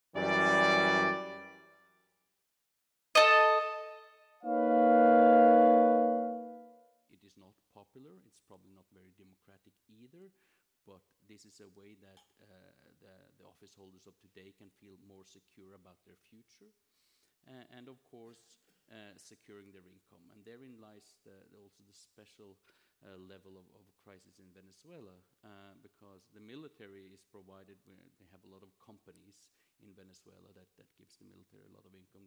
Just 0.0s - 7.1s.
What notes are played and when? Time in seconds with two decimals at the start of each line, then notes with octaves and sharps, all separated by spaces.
0.16 F#2 E3 G3 D5
3.15 A4 D#5
4.44 A#3 D#4 B4 C#5 F5